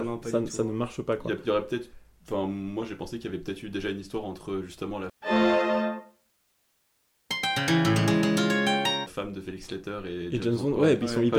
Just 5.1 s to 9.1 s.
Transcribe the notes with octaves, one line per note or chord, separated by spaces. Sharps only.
A3 F4 C5 D#5 A5
C6
G5
C#3
E3
A2
G#3
G#3
G#3
F4
C#5
G5
A#5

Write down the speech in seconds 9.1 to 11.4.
femme de Félix Leiter et, Et James Bond, ouais, et puis ils sont ouais, hyper